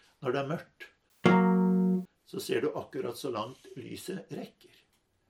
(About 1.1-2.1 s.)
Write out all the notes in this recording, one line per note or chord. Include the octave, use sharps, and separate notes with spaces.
F#3 A#3